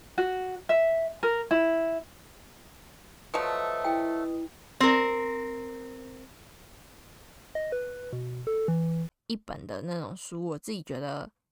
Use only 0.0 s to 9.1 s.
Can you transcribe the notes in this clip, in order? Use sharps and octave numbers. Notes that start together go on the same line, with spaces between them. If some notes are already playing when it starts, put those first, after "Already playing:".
F#4
E5
A#4
E4
F3 F#3 A3 B4 D#5 D#6
E4 G5
C4 A#4
D#5
B4
B2
A4
E3